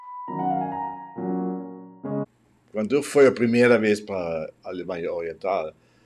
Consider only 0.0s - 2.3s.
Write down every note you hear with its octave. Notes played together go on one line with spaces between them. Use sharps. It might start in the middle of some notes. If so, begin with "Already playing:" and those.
Already playing: B5
D#3 F#3 C#4 A#5
F#5
F5
G#5
A#5
A#2 F#3 C#4
C#3 G#3 C#4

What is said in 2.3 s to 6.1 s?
Quando eu fui a primeira vez para a Alemanha Oriental,